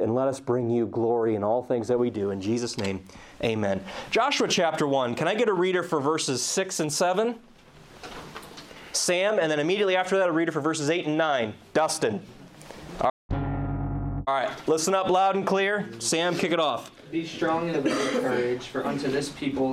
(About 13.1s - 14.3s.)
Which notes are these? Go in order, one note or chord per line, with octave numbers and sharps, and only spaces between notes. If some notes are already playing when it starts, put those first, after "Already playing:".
G1 C#3